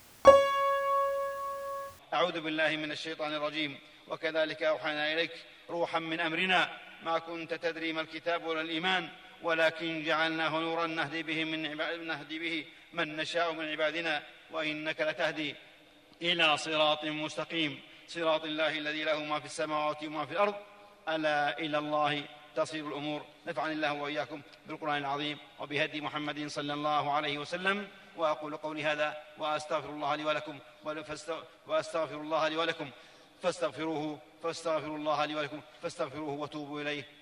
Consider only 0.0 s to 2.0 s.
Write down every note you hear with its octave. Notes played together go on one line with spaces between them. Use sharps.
C#5 C#6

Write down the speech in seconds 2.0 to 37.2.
أعوذ بالله من الشيطان الرجيم. وكذلك أوحينا إليك روحا من أمرنا. ما كنت تدري ما الكتاب ولا الإيمان. ولكن جعلناه نورا نهدي به من نهدي به من نشاء من عبادنا وإنك لتهدي إلى صراط مستقيم. صراط الله الذي له ما في السماوات وما في الأرض. ألا إلى الله تصير الأمور. نفعني الله وإياكم بالقرآن العظيم وبهدي محمد صلى الله عليه وسلم. وأقول قولي هذا وأستغفر الله لي ولكم وأستغفر الله لي ولكم. فاستغفروه فاستغفروا الله لي ولكم. فاستغفروه وتوبوا إليه.